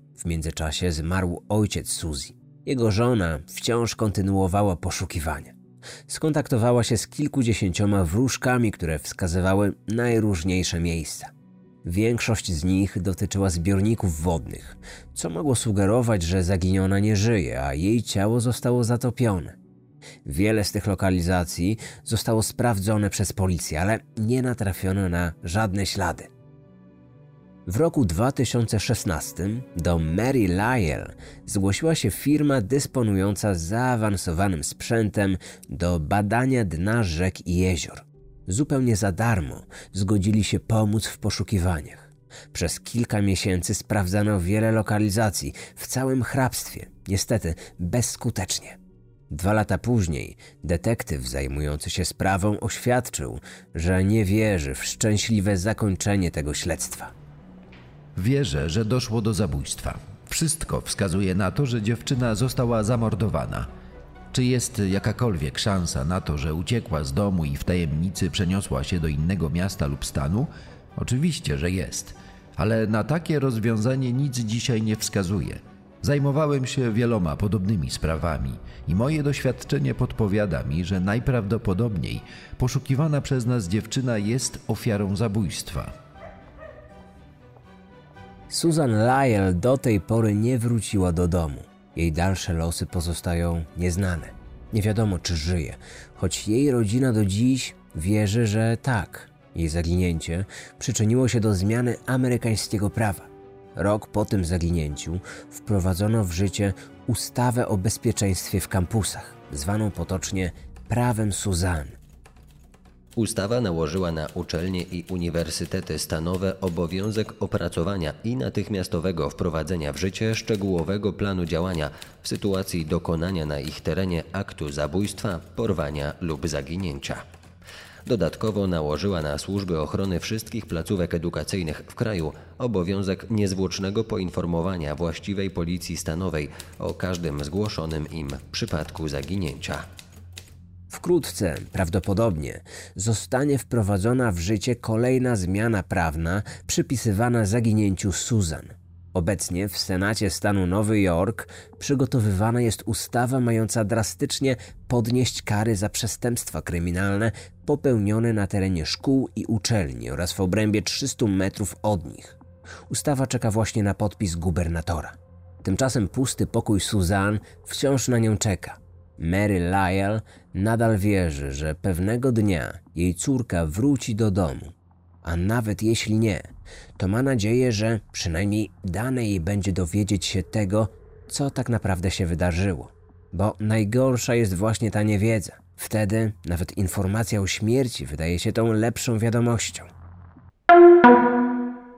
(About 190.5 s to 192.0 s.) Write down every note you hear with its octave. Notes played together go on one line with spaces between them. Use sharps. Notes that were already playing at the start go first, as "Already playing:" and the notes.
F4
B3